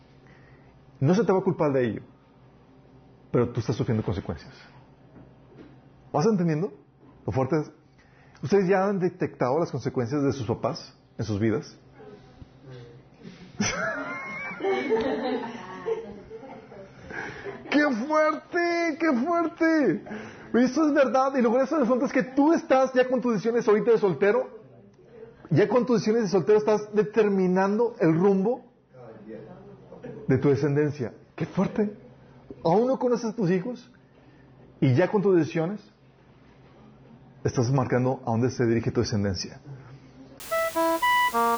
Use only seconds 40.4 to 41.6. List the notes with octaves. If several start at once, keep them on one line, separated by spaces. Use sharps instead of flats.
E5
E4
B5
A#3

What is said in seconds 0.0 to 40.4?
No se te va a culpar de ello, pero tú estás sufriendo consecuencias. ¿Vas entendiendo? Lo fuerte es. ¿Ustedes ya han detectado las consecuencias de sus papás en sus vidas? ¡Qué fuerte! ¡Qué fuerte! Esto es verdad. Y lo grueso del asunto es que tú estás ya con tus decisiones ahorita de soltero. Ya con tus decisiones de soltero estás determinando el rumbo de tu descendencia. ¡Qué fuerte! Aún no conoces a tus hijos y ya con tus decisiones estás marcando a dónde se dirige tu descendencia.